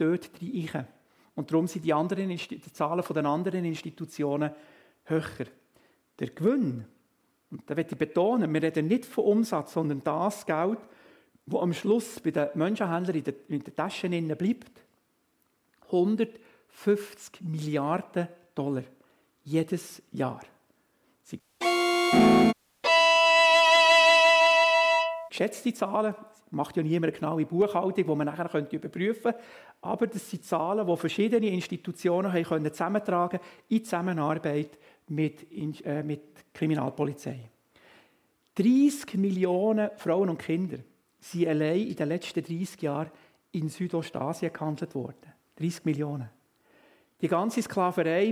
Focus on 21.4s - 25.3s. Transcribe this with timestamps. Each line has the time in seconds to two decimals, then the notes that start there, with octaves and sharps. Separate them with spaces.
21.62 F4 F5 C#6
22.12 E2 A3 F#4
22.85 E5 B5